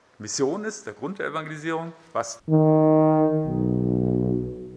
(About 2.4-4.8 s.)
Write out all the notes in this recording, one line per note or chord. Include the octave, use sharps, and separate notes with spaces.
D#3
B1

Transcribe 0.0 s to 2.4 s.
Mission ist, der Grund der Evangelisierung, was